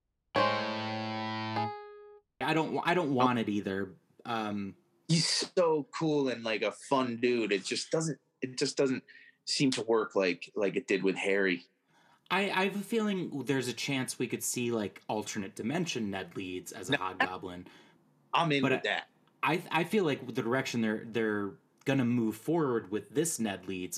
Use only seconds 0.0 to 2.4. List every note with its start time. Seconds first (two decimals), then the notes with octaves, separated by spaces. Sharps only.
0.36 A2 G#3 C5 C#5
1.56 G#4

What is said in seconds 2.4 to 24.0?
I don't I don't want it either. Um He's so cool and like a fun dude. It just doesn't. It just doesn't seem to work like like it did with Harry. I, I have a feeling there's a chance we could see like alternate dimension Ned Leeds as a hobgoblin. I'm in But with I- that. I I feel like the direction they're they're gonna move forward with this Ned Leeds